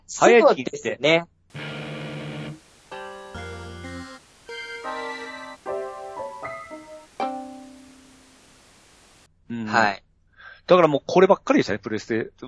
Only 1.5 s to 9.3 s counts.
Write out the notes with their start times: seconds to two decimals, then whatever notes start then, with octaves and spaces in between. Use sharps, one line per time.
1.55 D2 D#3
2.92 G3 C5 A5 D6 G#6 F#7
3.35 F2 F3 A#3 F6 F#6 C7
3.84 C4 A#6 C7
4.49 A#4 G6 C7
4.84 C4 D#4 D5 A5 B6
5.66 G4 C5 D5 E5
6.17 C#5 A5 B5
6.42 E5 D#6 E6 B6 C7
6.71 D#4
7.20 C4 D4 G5